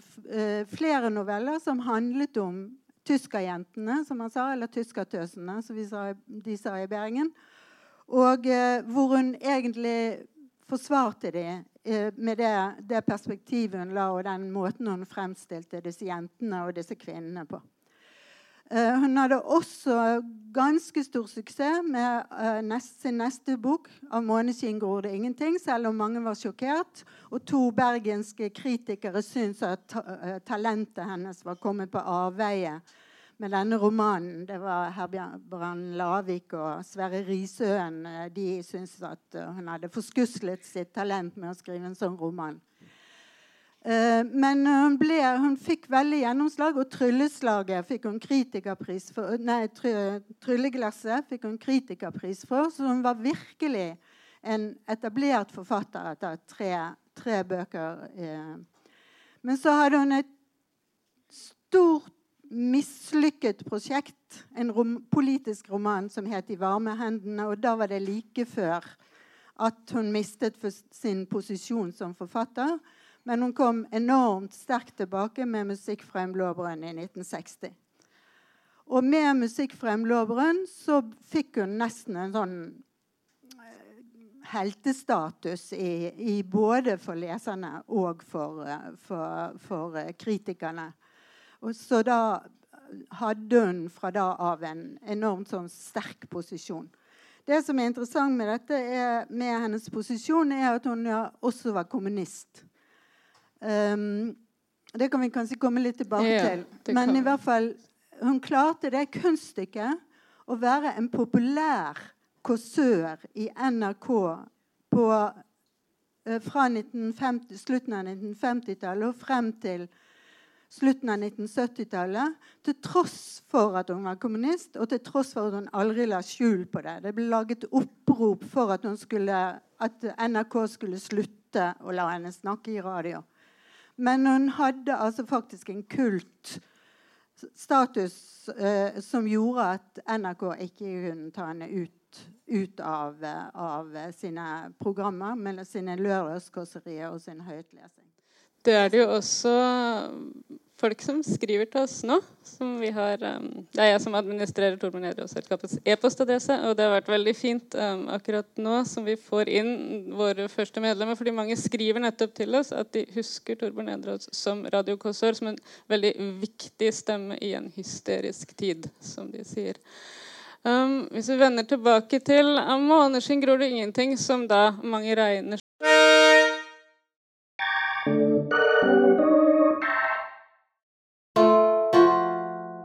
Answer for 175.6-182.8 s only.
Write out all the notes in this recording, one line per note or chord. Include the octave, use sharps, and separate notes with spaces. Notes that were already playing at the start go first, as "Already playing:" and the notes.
D#4 A#4
G5 A#5 C#6 D6 G#6 A6
D3 A3 D4
A4 A#4 D5 D#5 F#5 F#6
G3 B3 C#4 G4 F#5
D4 D#4 C#5 D#5
E5 G5 A5 A#5 C6 C#6
A3 F4
F3 F4 F#4